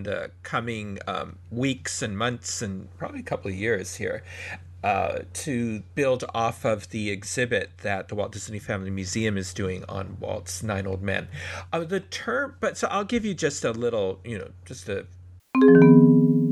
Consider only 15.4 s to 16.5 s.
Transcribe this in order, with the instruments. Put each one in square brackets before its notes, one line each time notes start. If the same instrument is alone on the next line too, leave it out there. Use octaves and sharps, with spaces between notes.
[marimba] C4
G#4
F3
D#3
B3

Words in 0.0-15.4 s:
the coming um, weeks and months and probably a couple of years here uh, to build off of the exhibit that the Walt Disney Family Museum is doing on Walt's Nine Old Men. Uh, the term, but so I'll give you just a little, you know, just a